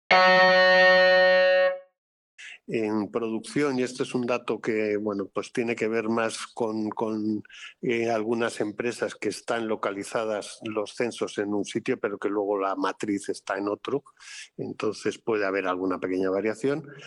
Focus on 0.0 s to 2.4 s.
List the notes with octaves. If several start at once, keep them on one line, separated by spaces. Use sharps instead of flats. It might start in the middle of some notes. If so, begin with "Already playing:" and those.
C#5 F#5